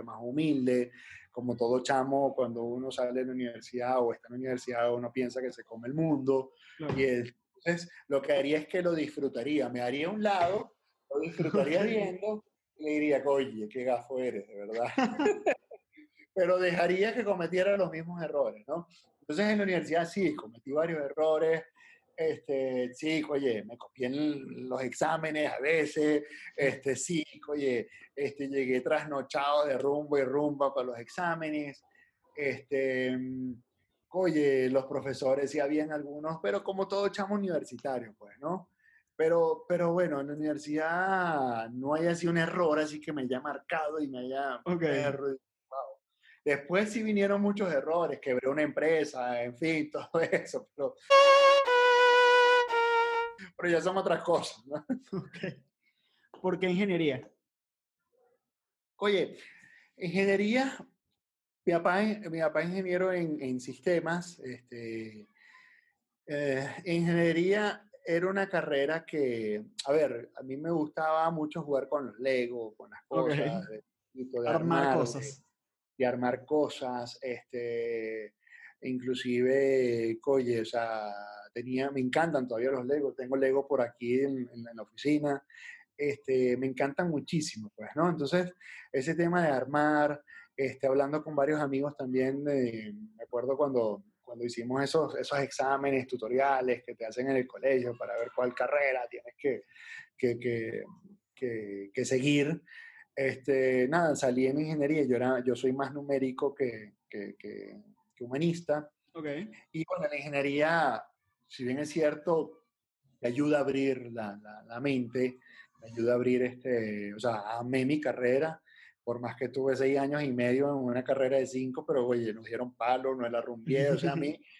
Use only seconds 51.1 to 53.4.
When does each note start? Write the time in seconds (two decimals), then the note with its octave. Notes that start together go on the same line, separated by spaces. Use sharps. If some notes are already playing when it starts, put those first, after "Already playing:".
Already playing: C#5
51.68 B4
52.70 A#4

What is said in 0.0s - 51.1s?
más humilde, como todo chamo, cuando uno sale de la universidad o está en la universidad, uno piensa que se come el mundo, y es Entonces, lo que haría es que lo disfrutaría. Me haría a un lado, lo disfrutaría viendo y le diría, oye, qué gafo eres, de verdad. Pero dejaría que cometiera los mismos errores, ¿no? Entonces, en la universidad sí, cometí varios errores. Este, sí, oye, me copié en los exámenes a veces, este, sí, oye, este, llegué trasnochado de rumbo y rumba para los exámenes, este, oye, los profesores sí habían algunos, pero como todo chamo universitario, pues, ¿no? Pero, pero bueno, en la universidad no hay así un error así que me haya marcado y me haya... Okay. Después sí vinieron muchos errores, quebré una empresa, en fin, todo eso, pero,